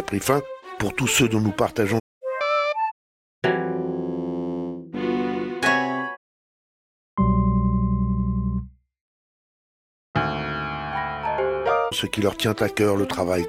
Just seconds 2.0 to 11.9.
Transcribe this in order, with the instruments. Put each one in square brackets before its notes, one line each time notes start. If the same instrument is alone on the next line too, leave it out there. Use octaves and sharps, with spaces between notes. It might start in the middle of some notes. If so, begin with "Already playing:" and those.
[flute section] C5 D#5
[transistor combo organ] D5 [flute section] E6
[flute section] A5
[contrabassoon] F2 [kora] E3 F#3 G3
[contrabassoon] G1 [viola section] B3 F4 F#4
[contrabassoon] C3 [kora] F#4 B4 E5 [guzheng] C#5 G#5 [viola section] B5
[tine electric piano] C2 B2 F#3 G3 C6
[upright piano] G#1 D2
[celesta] G5 B5 A#6
D#5 A5 A#5
G4 C5 G#5
[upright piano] A#4 F5 D6 [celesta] C#5 D#5 D#6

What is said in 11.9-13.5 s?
ce qui leur tient à cœur, le travail